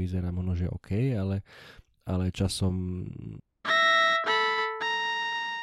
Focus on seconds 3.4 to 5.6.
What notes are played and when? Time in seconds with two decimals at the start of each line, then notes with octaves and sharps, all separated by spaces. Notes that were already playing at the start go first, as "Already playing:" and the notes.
3.65 E5 A#6
4.26 A4 B5
4.80 A#5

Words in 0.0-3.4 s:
vyzerá možno, že OK, ale, ale časom,